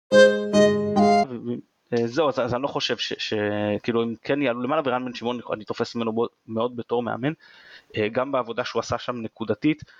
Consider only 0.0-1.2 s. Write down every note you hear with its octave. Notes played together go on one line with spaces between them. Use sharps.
G#3 C5
G#3 D#5
G#3 F5 G5